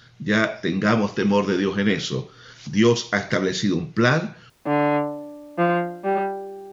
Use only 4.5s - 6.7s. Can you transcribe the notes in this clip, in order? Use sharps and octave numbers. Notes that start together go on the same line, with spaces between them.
D3
F3
G3